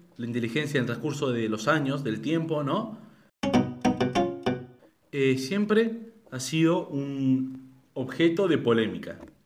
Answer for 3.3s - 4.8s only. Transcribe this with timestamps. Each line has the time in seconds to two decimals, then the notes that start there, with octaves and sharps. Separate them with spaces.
3.43 C#4
3.54 B2 B3 D#4
3.85 B3 D#4
4.01 B2
4.15 C#4 F4
4.47 B2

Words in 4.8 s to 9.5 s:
Eh, siempre ha sido un objeto de polémica.